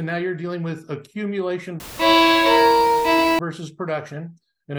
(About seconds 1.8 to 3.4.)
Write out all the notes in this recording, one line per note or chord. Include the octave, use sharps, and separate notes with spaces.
E4 C#5
A#4
E4